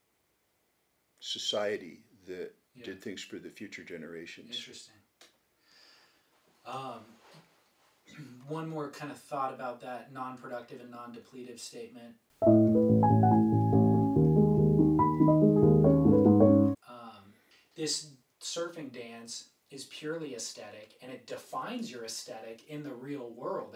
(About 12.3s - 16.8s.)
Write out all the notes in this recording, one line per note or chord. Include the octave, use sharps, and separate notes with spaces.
E5
A2 D#5
A2
B4
A1
G#5
A1
F#5
A2 G#5
A1
A1
C#4
D#2
G#3
D#2
D#3
D#2 B5
D#3
D#5
G#3
G#4
D#2
C#4 C#5
G#2 A4
B4
G#2
C#5
C#4